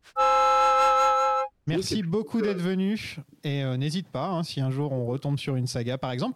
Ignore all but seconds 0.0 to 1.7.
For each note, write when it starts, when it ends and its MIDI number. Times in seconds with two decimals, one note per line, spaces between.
0.16 1.41 72
0.16 1.41 80
0.16 1.41 88